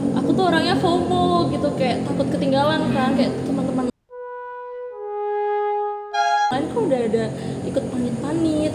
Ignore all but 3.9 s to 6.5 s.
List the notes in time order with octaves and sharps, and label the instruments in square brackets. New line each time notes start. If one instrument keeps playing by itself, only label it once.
[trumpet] B4
G#4
[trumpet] F5 [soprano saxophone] G#5